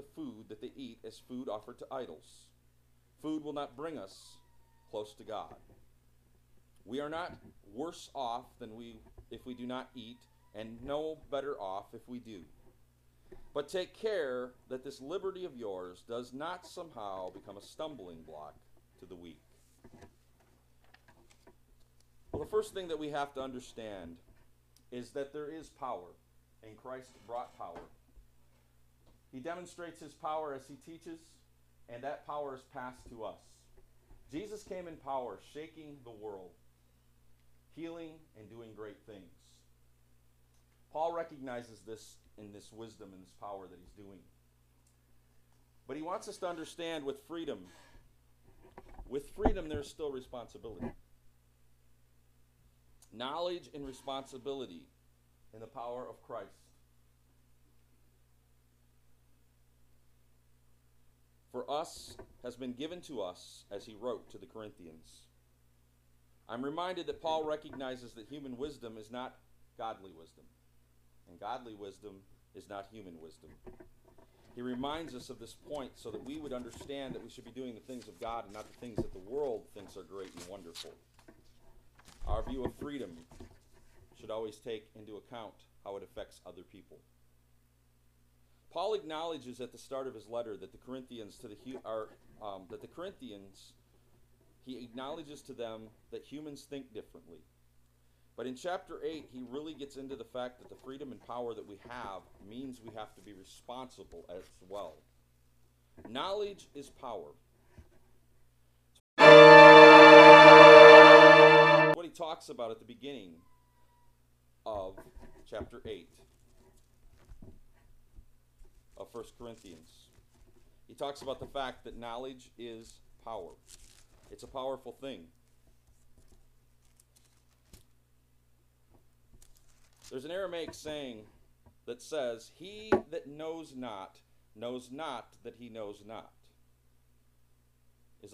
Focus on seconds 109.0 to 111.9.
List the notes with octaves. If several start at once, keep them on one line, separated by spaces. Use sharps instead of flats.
D#3 E4 D5 A5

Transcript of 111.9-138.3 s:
what he talks about at the beginning of chapter 8 of 1 Corinthians. He talks about the fact that knowledge is power, it's a powerful thing. There's an Aramaic saying that says, He that knows not knows not that he knows not is